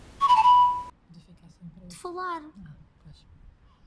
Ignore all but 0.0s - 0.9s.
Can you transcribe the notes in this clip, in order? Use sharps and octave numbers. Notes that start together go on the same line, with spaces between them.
C#6
B5
A5
B5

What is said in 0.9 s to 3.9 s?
de, de falar. Ah